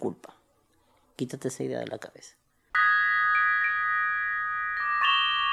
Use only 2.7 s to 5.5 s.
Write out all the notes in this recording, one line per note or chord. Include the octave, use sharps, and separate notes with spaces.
D#6 F#6 G#6 A#6 B6
D7
A#6 D7
D6 A#6
C#6 A6 E7 F7 G7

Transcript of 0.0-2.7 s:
culpa. Quítate esa idea de la cabeza.